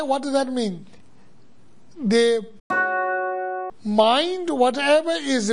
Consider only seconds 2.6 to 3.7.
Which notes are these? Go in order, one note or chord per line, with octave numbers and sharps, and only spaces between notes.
F#4 C#5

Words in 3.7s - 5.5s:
mind, whatever is